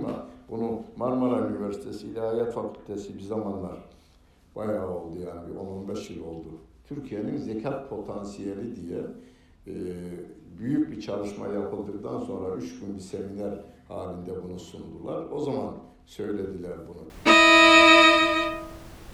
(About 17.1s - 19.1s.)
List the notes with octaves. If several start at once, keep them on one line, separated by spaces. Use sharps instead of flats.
E4 D#5